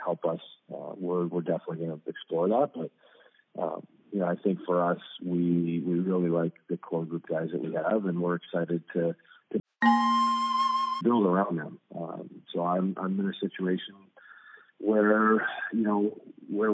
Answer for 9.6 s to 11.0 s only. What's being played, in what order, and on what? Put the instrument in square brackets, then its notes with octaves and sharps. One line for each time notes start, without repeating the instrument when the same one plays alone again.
[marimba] A#3 G#5 [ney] C6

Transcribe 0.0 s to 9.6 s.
help us, uh, we're we're definitely going to explore that. But um, you know, I think for us, we we really like the core group guys that we have, and we're excited to to